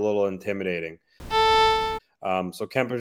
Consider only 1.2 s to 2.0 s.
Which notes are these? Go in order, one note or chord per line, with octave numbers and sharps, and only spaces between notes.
A4